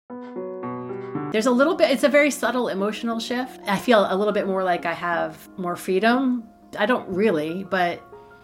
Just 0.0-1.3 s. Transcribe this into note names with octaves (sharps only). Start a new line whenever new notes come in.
B3
F#3
B2
G3
D3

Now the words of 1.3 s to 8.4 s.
There's a little bit, it's a very subtle emotional shift. I feel a little bit more like I have more freedom. I don't really, but